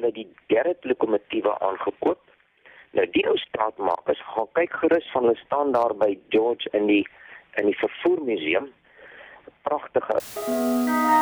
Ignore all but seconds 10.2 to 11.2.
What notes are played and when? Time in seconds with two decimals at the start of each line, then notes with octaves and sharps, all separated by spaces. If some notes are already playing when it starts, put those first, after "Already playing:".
10.36 G#4 E5
10.47 B3
10.87 D#4 B6
11.04 F5 A#5 A#6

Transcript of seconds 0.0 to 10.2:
hulle die derde lokomotiewe aangekoop. Nou die ou straatmakers gaan kyk gerus van hulle staan daar by George in die in die vervoermuseum. Pragtige